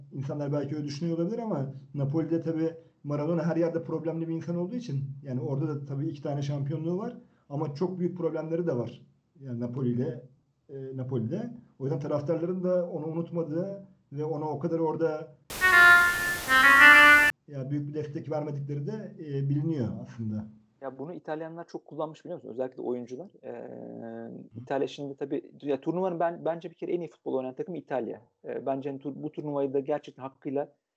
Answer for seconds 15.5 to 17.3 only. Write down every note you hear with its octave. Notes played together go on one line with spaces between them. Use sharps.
F#4
F4
C4
C#4
D4
D4